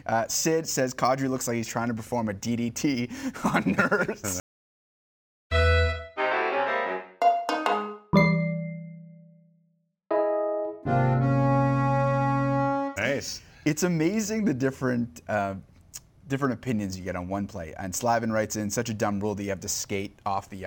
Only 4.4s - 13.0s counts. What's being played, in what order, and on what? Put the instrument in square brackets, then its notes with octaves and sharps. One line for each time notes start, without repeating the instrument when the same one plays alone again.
[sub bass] E2 [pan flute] B4 [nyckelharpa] E5
[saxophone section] C3 D#4
B2 G3 A3 C4 E4 F#4
C3 C#4
G3 G#3 A#3 E4 C5 E5
F#2
[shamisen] F5
D#4
G#3
[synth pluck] E3 G3 D5 C7
[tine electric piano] E4 G#4 D#5
[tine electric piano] G#1 C3 A#3 [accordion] C4 D4 F4
[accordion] C#4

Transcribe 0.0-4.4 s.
Uh, Sid says Kadri looks like he's trying to perform a DDT on Nurse.